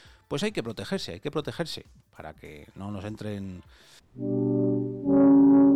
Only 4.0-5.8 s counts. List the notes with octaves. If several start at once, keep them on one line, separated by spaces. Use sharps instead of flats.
B2 G3 D4
D2 D3 G3 C#4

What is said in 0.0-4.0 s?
pues hay que protegerse, hay que protegerse para que no nos entren